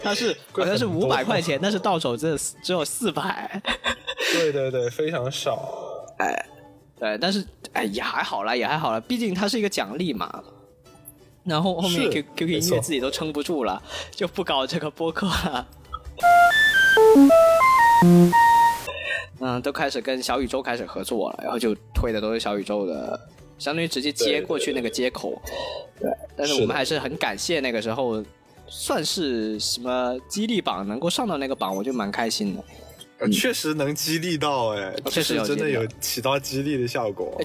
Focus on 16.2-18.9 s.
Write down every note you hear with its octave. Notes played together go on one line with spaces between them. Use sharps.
F5
A6
G6
A4
C#4
E5
C6
A#5
F3
A#5